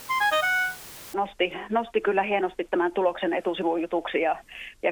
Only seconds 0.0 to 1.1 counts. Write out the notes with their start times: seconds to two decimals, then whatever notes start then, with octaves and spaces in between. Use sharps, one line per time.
0.10 C6
0.21 G#5
0.32 D#5
0.43 F#5